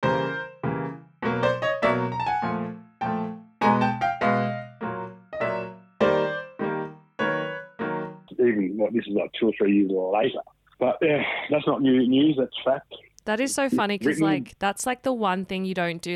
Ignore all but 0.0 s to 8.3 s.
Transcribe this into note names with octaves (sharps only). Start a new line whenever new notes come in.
C#3 E3 G3 A#3 A#4 C5
C#3 E3 G3 A#3
B2 F#3 A#3
C5 D5
C#5 D#5
B2 F#3 A#3 D5 E5
A#5
A5
F#5 G#5
A#2 F3 A3
A#2 F3 A3 G5 A5
B2 G#3 B3 G#5 A#5
G5 A5
F5 G5
B2 G#3 B3 D#5 F5
A#2 F#3 A#3
D#5
A#2 F#3 A#3 D5 E5
D#3 G3 A#3 C5 D5
D#3 G3 A#3
D#3 F#3 A#3 B4 C#5
D#3 F#3 A#3